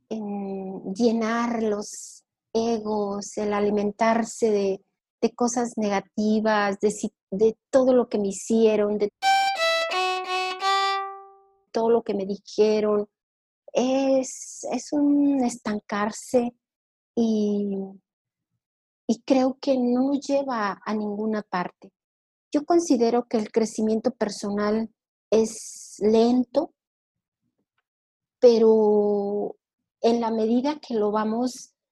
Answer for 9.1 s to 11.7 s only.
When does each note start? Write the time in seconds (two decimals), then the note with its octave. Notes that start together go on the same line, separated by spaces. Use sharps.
9.23 G5
9.58 E5
9.93 F#4
10.27 F#4
10.62 G4